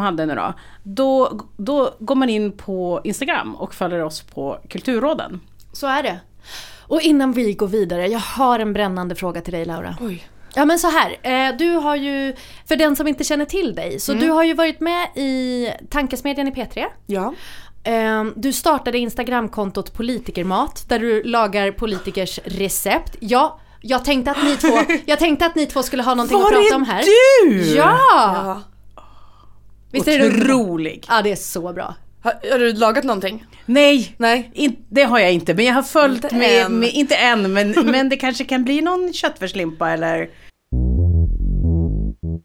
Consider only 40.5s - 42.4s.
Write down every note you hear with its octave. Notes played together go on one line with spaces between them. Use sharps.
B1
F2
E2
E1
F#1
E2
G#1
E2